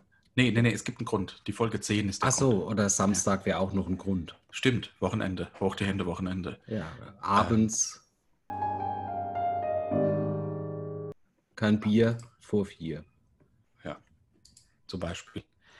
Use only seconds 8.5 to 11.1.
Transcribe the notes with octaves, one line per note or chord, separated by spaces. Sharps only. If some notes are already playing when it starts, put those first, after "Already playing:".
Already playing: G2 G5 G#5
G#5
G5
F5
F5
D#5
G#2 D#3 G3 D5